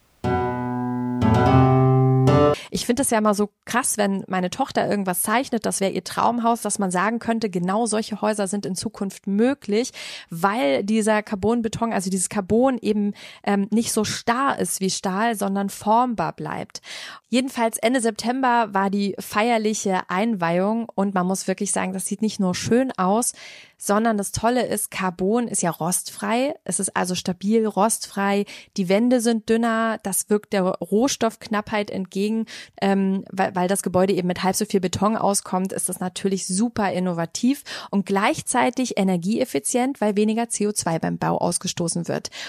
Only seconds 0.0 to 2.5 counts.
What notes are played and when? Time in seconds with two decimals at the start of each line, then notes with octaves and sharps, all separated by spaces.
0.24 B2
1.22 A2
1.34 B2
1.46 C3
2.27 D3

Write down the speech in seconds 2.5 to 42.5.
ich finde es ja immer so krass, wenn meine Tochter irgendwas zeichnet, das wäre ihr Traumhaus, dass man sagen könnte, genau solche Häuser sind in Zukunft möglich, weil dieser Carbonbeton, also dieses Carbon eben ähm, nicht so starr ist wie Stahl, sondern formbar bleibt. Jedenfalls Ende September war die feierliche Einweihung und man muss wirklich sagen, das sieht nicht nur schön aus, sondern das Tolle ist, Carbon ist ja rostfrei. Es ist also stabil, rostfrei. Die Wände sind dünner. Das wirkt der Rohstoffknappheit entgegen. Ähm, weil, weil das Gebäude eben mit halb so viel Beton auskommt, ist das natürlich super innovativ und gleichzeitig energieeffizient, weil weniger CO2 beim Bau ausgestoßen wird.